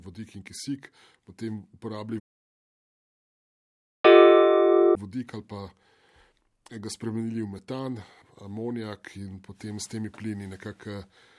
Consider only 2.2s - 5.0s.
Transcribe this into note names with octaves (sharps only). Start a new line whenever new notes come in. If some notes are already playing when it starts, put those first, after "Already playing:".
F4 G4 A4 D#5 F#5 D6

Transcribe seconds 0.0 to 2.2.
vodik in kisik, potem uporabili